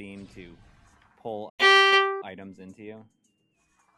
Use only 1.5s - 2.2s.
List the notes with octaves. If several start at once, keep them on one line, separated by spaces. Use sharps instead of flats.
G4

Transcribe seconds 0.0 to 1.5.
beam to pull